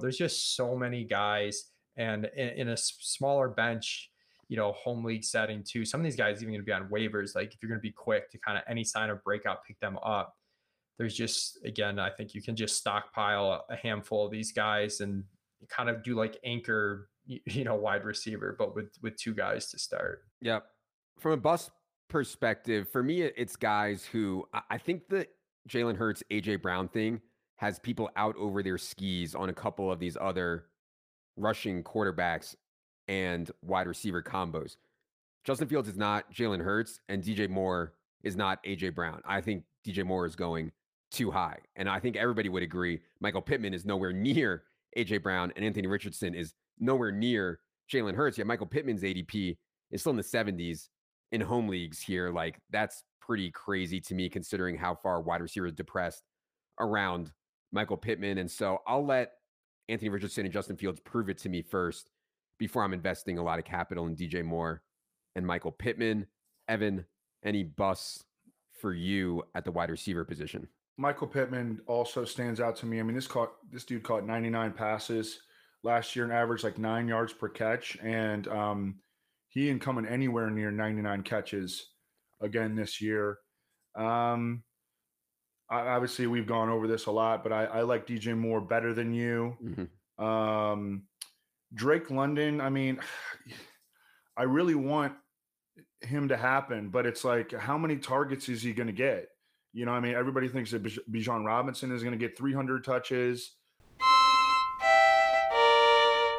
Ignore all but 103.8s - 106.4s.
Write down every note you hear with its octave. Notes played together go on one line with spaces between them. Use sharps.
C6 E6
E5 G5
A#4 D5